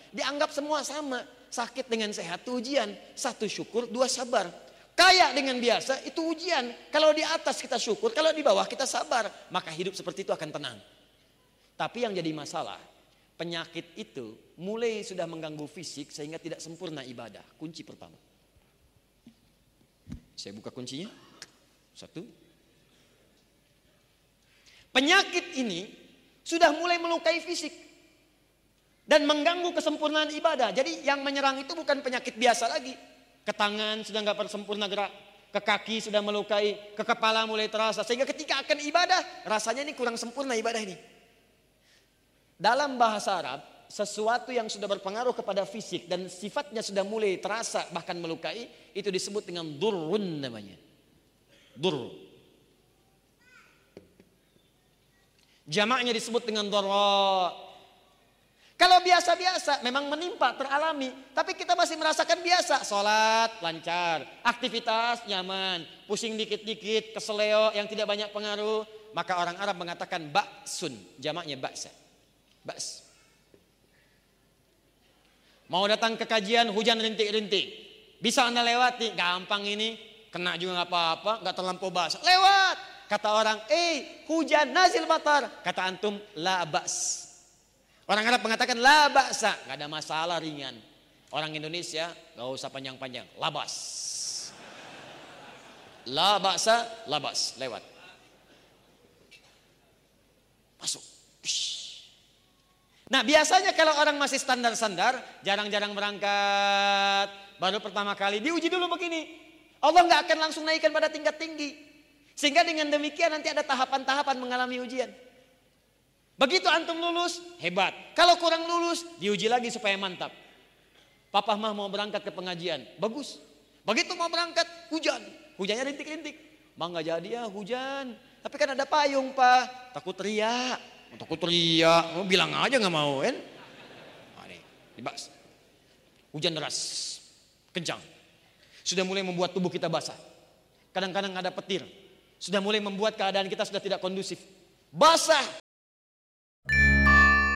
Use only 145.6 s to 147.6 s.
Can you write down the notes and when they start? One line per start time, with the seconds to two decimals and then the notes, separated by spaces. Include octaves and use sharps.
146.69 C#2 A6 D7
147.06 C#6 D6 A6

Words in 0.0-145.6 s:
Dianggap semua sama. Sakit dengan sehat ujian. Satu syukur, dua sabar. Kaya dengan biasa itu ujian. Kalau di atas kita syukur, kalau di bawah kita sabar, maka hidup seperti itu akan tenang. Tapi yang jadi masalah, penyakit itu mulai sudah mengganggu fisik sehingga tidak sempurna ibadah. Kunci pertama. Saya buka kuncinya. Satu. Penyakit ini sudah mulai melukai fisik dan mengganggu kesempurnaan ibadah. Jadi yang menyerang itu bukan penyakit biasa lagi, ke tangan sudah nggak bersempurna gerak, ke kaki sudah melukai, ke kepala mulai terasa. Sehingga ketika akan ibadah, rasanya ini kurang sempurna ibadah ini. Dalam bahasa Arab, sesuatu yang sudah berpengaruh kepada fisik dan sifatnya sudah mulai terasa bahkan melukai, itu disebut dengan durun namanya. Dur. Jamaknya disebut dengan dorot. Kalau biasa-biasa memang menimpa, teralami. Tapi kita masih merasakan biasa. Sholat lancar, aktivitas nyaman, pusing dikit-dikit, keseleo yang tidak banyak pengaruh. Maka orang Arab mengatakan baksun, jamaknya baksa. Baks. Mau datang ke kajian hujan rintik-rintik. Bisa anda lewati, gampang ini. Kena juga nggak apa-apa, nggak terlampau basah. Lewat. Kata orang, eh hujan nazil matar. Kata antum, la baks Orang Arab mengatakan la baksa, nggak ada masalah ringan. Orang Indonesia nggak usah panjang-panjang, labas. La baksa, labas, lewat. Masuk. Nah biasanya kalau orang masih standar-standar, jarang-jarang berangkat, baru pertama kali diuji dulu begini. Allah nggak akan langsung naikkan pada tingkat tinggi. Sehingga dengan demikian nanti ada tahapan-tahapan mengalami ujian. Begitu antum lulus, hebat. Kalau kurang lulus, diuji lagi supaya mantap. Papa mah mau berangkat ke pengajian, bagus. Begitu mau berangkat, hujan. Hujannya rintik-rintik. Bang nggak jadi ya hujan. Tapi kan ada payung pak. Takut teriak. Takut teriak. Mau bilang aja nggak mau kan. Nah, nih, dibahas. Hujan deras, kencang. Sudah mulai membuat tubuh kita basah. Kadang-kadang ada petir. Sudah mulai membuat keadaan kita sudah tidak kondusif. Basah,